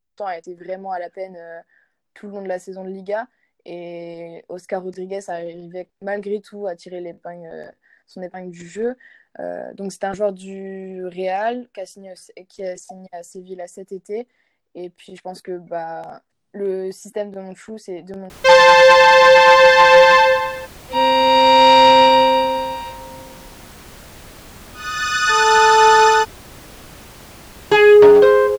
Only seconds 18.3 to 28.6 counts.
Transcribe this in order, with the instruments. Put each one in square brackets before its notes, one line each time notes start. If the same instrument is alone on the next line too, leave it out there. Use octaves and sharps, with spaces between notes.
[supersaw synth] C5 A5
[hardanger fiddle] C4 A#5
[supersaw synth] D#6 F#6 A6
[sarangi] A4
[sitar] G#4
F#2
C5